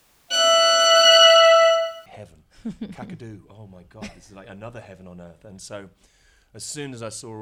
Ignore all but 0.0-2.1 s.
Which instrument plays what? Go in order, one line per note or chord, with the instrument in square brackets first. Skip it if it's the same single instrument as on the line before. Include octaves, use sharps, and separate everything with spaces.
[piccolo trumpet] E5 [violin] F#6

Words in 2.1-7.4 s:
heaven. Kakadu, oh my God, this is like another heaven on earth. And so as soon as I saw